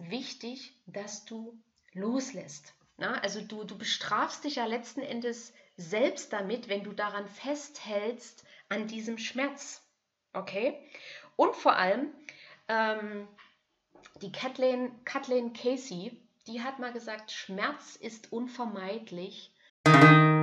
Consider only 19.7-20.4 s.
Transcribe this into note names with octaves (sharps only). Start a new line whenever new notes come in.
D#3
C#3
D#3